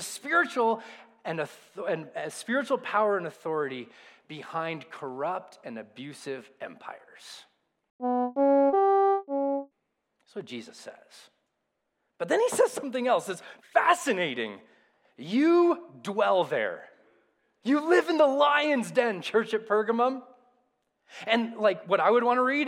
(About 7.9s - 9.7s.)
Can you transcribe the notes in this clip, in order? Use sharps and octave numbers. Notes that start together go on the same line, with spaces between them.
B3
C#4
G4
C#4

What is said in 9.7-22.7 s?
That's what Jesus says. But then he says something else that's fascinating. You dwell there. You live in the lion's den, church at Pergamum. And like what I would want to read